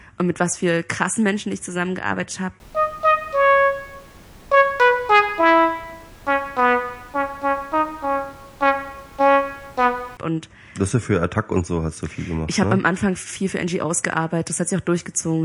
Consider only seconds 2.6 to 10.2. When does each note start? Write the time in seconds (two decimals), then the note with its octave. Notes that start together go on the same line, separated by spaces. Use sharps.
2.76 D#5
3.04 D#5
3.34 C#5
4.51 C#5
4.80 B4
5.10 G#4
5.39 E4
6.27 C#4
6.57 B3
7.14 C#4
7.43 C#4
7.73 D#4
8.03 C#4
8.61 C#4
9.20 C#4
9.78 B3